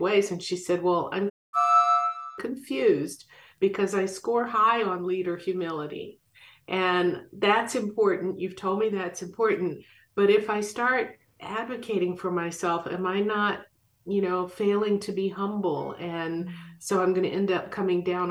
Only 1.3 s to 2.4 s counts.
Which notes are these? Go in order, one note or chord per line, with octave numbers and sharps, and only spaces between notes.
F5 D6 E6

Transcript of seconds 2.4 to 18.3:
confused because I score high on leader humility. And that's important. You've told me that's important. But if I start advocating for myself, am I not, you know, failing to be humble? And so I'm going to end up coming down